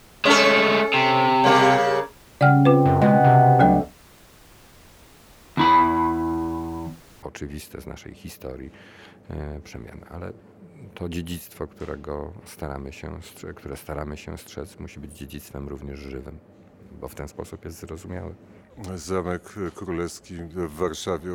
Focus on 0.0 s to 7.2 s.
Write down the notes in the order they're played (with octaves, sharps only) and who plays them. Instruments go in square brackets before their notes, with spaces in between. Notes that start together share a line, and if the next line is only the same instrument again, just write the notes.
[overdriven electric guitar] G#3 A3 [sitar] C#4 A4
[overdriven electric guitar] C3
[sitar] C#3 G3 A#3
[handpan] C#3 [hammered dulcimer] G3 [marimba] D5 F#5 F6
[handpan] C4 [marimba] F4 B4
[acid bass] F#2
[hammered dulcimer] B2 F#5 [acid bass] G#3
[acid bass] C3
[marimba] D2 F#3 D5 [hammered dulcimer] D3 G3 A3
[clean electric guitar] E2 E4 B5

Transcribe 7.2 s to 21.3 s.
oczywiste, z naszej historii e, przemian, ale to dziedzictwo, którego staramy się, które staramy się strzec, musi być dziedzictwem również żywym, bo w ten sposób jest zrozumiały. Zamek Królewski w Warszawie,